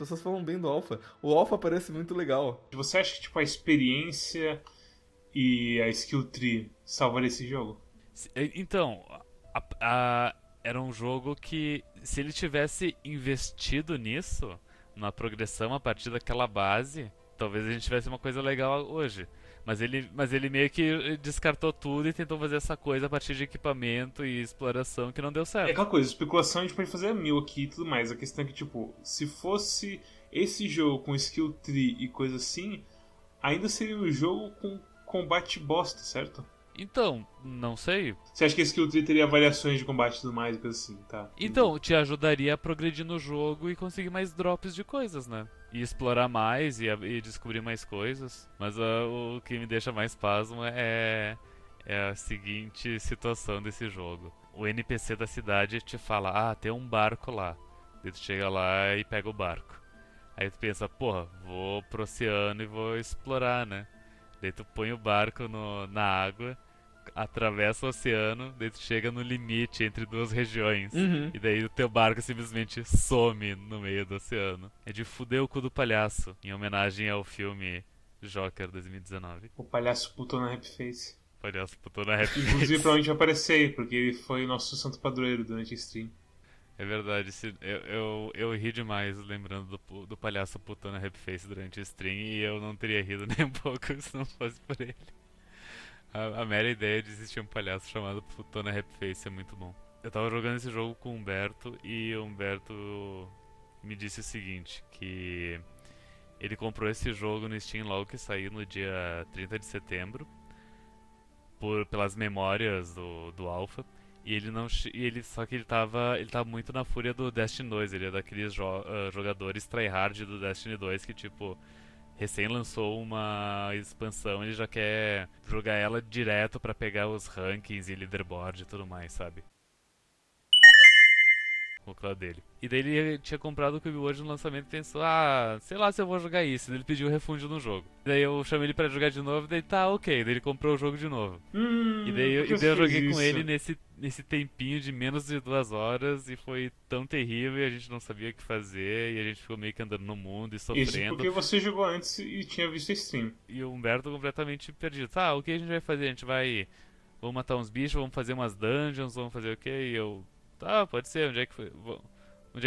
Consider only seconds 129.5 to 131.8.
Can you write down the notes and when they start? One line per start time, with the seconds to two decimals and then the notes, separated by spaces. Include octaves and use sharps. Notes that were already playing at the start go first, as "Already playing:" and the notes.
130.53 F#7
130.63 A#6
130.74 A6
130.84 C7